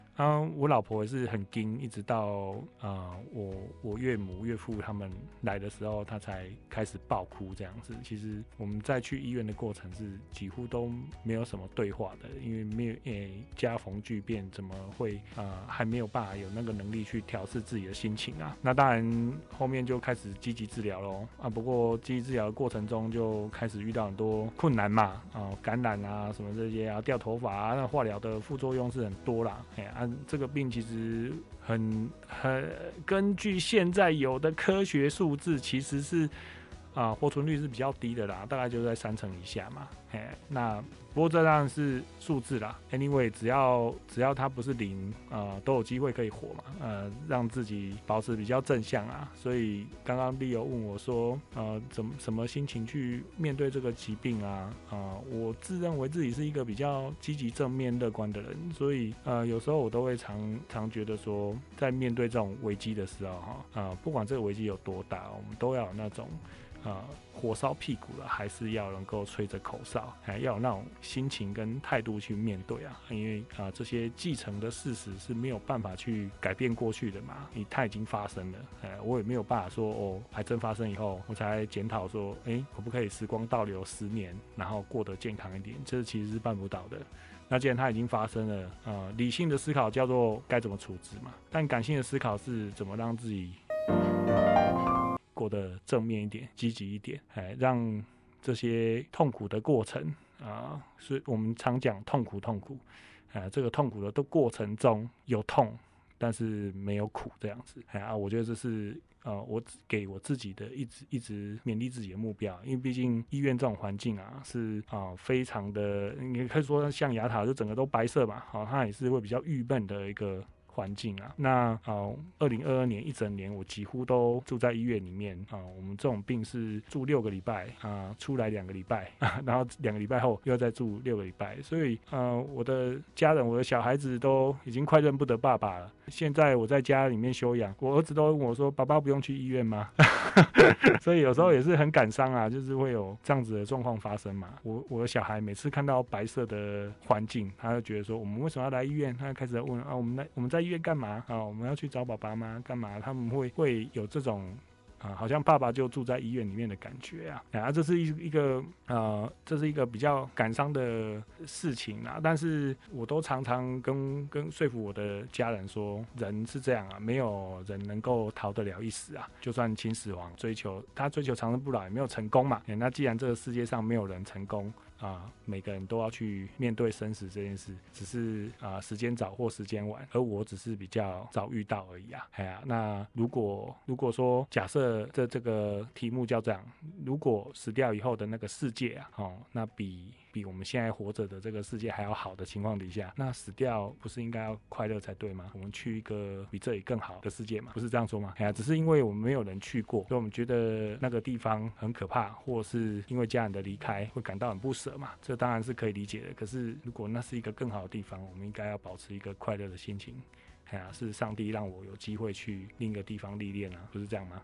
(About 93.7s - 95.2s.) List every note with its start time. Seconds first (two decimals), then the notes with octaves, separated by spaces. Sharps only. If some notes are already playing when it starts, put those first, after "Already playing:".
Already playing: D#5
93.88 G2 F3 A#3 D4
94.27 G2 F3 A#3 D4 D5
94.37 D#5
94.46 F5
94.56 G5
94.65 A#2 F3 C4 F4
94.76 C6
94.87 D6
94.95 C6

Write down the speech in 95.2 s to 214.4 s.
过得正面一点、积极一点，哎，让。这些痛苦的过程啊，所以我们常讲痛苦痛苦，啊，这个痛苦的都过程中有痛，但是没有苦这样子，啊，我觉得这是呃，我给我自己的一直一直勉励自己的目标，因为毕竟医院这种环境啊，是啊，非常的，你可以说像牙塔就整个都白色嘛，好，它也是会比较郁闷的一个。环境啊，那好，二零二二年一整年，我几乎都住在医院里面啊。我们这种病是住六个礼拜啊，出来两个礼拜，然后两个礼拜后又要再住六个礼拜。所以呃，我的家人，我的小孩子都已经快认不得爸爸了。现在我在家里面休养，我儿子都问我说：“爸爸不用去医院吗？”所以有时候也是很感伤啊，就是会有这样子的状况发生嘛。我我的小孩每次看到白色的环境，他就觉得说：“我们为什么要来医院？”他就开始问啊，我们来我们在。医院干嘛啊？我们要去找爸爸吗？干嘛？他们会会有这种啊，好像爸爸就住在医院里面的感觉啊。啊，这是一一个呃，这是一个比较感伤的事情啊。但是我都常常跟跟说服我的家人说，人是这样啊，没有人能够逃得了一死啊。就算秦始皇追求他追求长生不老，也没有成功嘛。那既然这个世界上没有人成功。啊，每个人都要去面对生死这件事，只是啊时间早或时间晚，而我只是比较早遇到而已啊。哎呀，那如果如果说假设这这个题目叫这样，如果死掉以后的那个世界啊，哦，那比比我们现在活着的这个世界还要好的情况底下，那死掉不是应该要快乐才对吗？我们去一个比这里更好的世界嘛，不是这样说吗？哎呀，只是因为我们没有人去过，所以我们觉得那个地方很可怕，或是因为家人的离开会感到很不舍嘛，这当然是可以理解的。可是如果那是一个更好的地方，我们应该要保持一个快乐的心情。哎呀，是上帝让我有机会去另一个地方历练啊，不是这样吗？